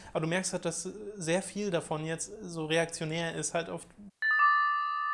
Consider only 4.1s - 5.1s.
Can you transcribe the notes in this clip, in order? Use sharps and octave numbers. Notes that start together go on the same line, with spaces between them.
A6
D#6
D6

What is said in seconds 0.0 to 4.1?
Aber du merkst halt, dass sehr viel davon jetzt so reaktionär ist, halt oft,